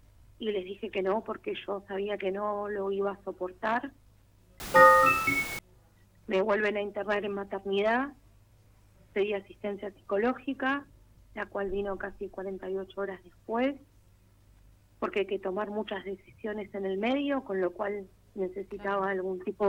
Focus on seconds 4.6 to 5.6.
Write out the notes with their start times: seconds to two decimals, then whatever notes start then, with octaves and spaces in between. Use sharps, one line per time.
4.74 C5 A5 D#6 A#6
5.03 E6 E7
5.27 C#7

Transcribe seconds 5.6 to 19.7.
Me vuelven a internar en maternidad, pedí asistencia psicológica, la cual vino casi 48 horas después, porque hay que tomar muchas decisiones en el medio, con lo cual necesitaba algún tipo